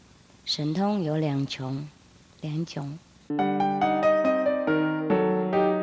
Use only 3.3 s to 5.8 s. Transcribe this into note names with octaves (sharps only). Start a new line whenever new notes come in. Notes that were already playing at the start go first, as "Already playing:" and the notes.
Already playing: D3
G3 F#5
G5
D#4 F#5
D#5
C4 D#5
D5
D#3 A#4
F#3 A4
D#4 G4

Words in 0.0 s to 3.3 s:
神通有两种，两种，